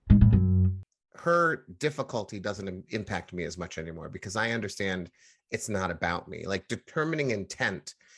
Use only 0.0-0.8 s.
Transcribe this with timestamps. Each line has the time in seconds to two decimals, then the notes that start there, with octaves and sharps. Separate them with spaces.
0.10 G#2
0.21 A2
0.33 F#2